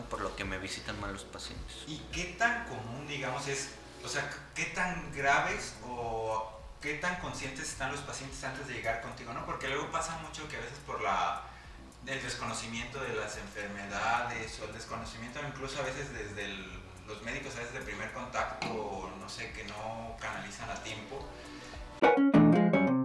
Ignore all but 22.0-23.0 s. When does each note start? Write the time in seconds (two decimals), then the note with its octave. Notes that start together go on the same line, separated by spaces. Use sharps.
22.03 A#4 B4 C#5 F#5 G#5
22.17 C#4
22.34 B2 E3 A3 D4 D#4
22.52 F3 G#3
22.73 F#2 G3 C#5
22.87 C3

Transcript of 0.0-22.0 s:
Por lo que me visitan más los pacientes. ¿Y qué tan común, digamos, es, o sea, qué tan graves o qué tan conscientes están los pacientes antes de llegar contigo, ¿no? Porque luego pasa mucho que a veces por la el desconocimiento de las enfermedades o el desconocimiento incluso a veces desde los médicos a veces de primer contacto, no sé, que no canalizan a tiempo,